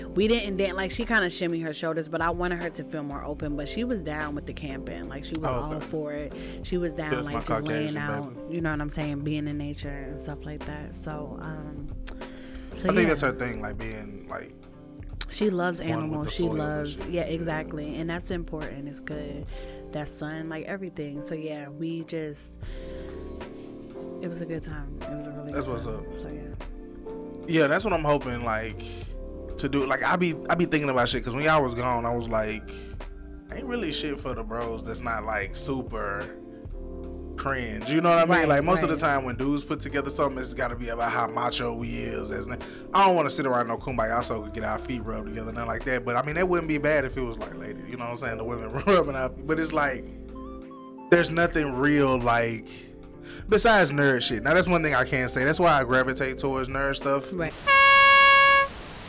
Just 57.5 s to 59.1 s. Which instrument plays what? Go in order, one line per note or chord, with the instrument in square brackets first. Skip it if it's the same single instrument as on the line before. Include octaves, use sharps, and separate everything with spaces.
[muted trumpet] C#5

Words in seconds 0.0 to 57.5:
We didn't dance like she kind of shimmy her shoulders, but I wanted her to feel more open. But she was down with the camping. Like she was Oh, all okay. for it. She was down That's like just laying out. baby. You know what I'm saying? Being in nature and stuff like that. So um. So I yeah, think that's her thing, like being like she loves animals. She loves yeah, exactly, and that's important. It's good. That sun, like everything. So yeah, we just it was a good time. It was a really That's what's time. up. So yeah. Yeah, that's what I'm hoping like to do. Like I be I be thinking about shit because when y'all was gone, I was like, ain't really shit for the bros. That's not like super cringe. You know what I mean? Right, like most of the time when dudes put together something, it's got to be about how macho we is. No- I don't want to sit around no kumbaya so we could get our feet rubbed together, nothing like that. But I mean, that wouldn't be bad if it was like lady. You know what I'm saying? The women rubbing our feet. But it's like there's nothing real like besides nerd shit. Now that's one thing I can't say. That's why I gravitate towards nerd stuff Right.